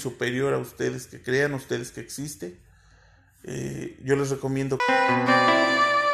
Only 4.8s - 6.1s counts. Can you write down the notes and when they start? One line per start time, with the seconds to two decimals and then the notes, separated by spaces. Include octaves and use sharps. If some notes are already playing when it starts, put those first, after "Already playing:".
Already playing: B4
4.89 C4
5.08 B2
5.27 C4 D5
5.48 E4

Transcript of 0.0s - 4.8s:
superior a ustedes, que crean ustedes que existe, eh, yo les recomiendo